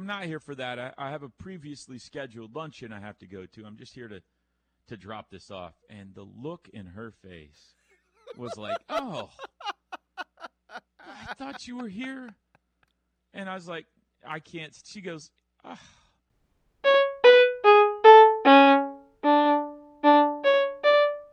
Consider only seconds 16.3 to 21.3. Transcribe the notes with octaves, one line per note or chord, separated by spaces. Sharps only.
C#5
B4
G#4
A4
C#4
D4
D4
C#5
D5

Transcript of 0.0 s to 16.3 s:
I'm not here for that. I, I have a previously scheduled luncheon I have to go to. I'm just here to to drop this off. And the look in her face was like, "Oh, I thought you were here." And I was like, I can't. She goes, oh,